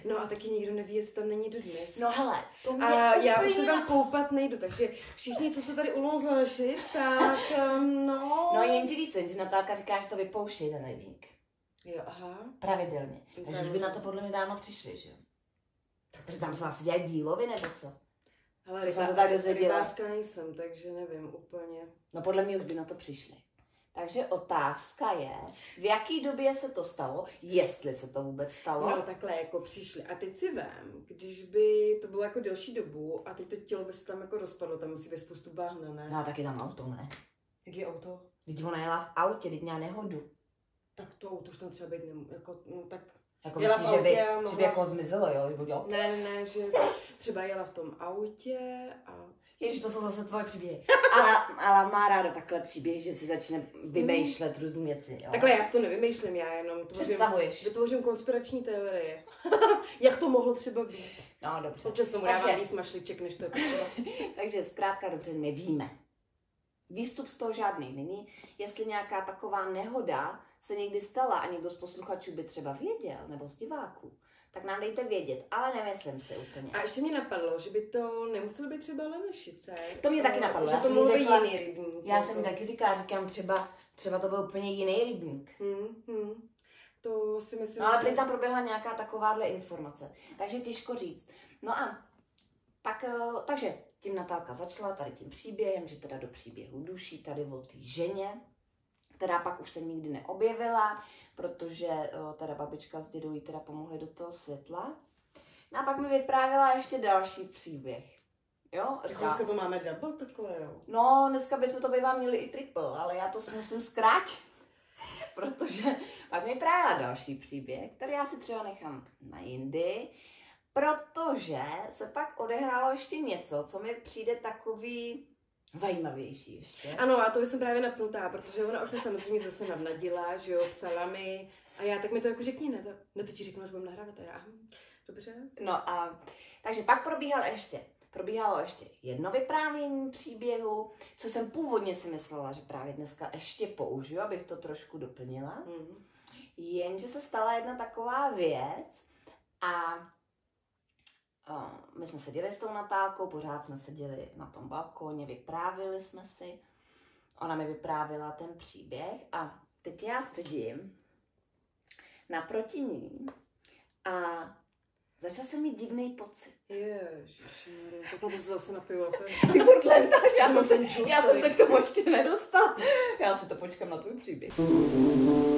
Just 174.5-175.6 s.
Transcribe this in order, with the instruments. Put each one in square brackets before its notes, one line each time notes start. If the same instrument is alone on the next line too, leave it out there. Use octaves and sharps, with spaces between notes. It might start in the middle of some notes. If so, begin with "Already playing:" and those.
[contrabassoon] E3
C3
D3
C3
D3
C3
D3